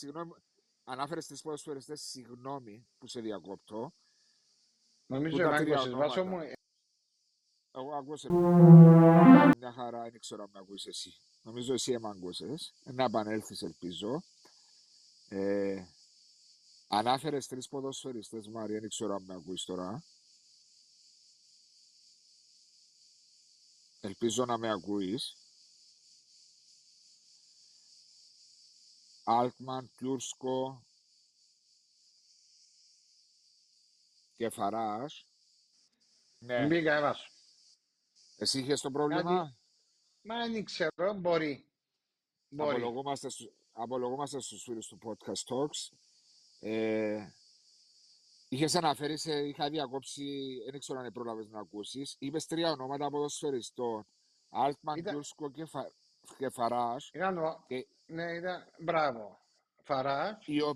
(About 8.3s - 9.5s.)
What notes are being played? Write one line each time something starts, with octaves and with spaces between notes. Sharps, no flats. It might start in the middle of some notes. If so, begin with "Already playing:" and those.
Already playing: F3
E3
F3
C4
D4